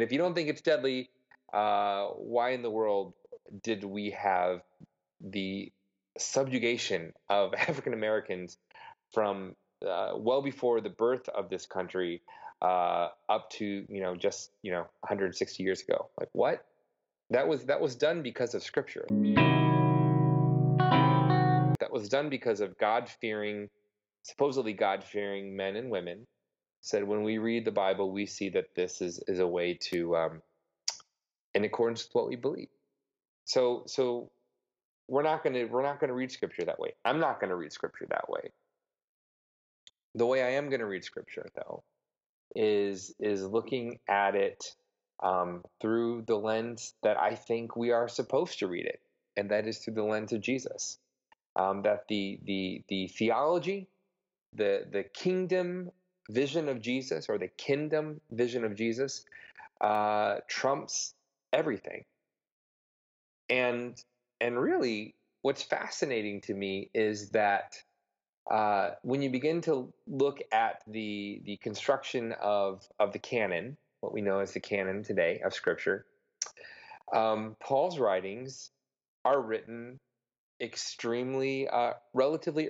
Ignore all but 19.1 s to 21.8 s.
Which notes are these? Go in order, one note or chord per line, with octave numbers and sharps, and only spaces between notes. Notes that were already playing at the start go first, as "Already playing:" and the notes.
Already playing: A2 G#3 C#4
C3 D#3 F#3 E4
F#4
C3 D#3 F#3 C4 E4
F#4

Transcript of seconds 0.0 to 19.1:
if you don't think it's deadly, uh, why in the world did we have the subjugation of African Americans from uh, well before the birth of this country uh, up to you know just you know 160 years ago. Like what? That was that was done because of Scripture.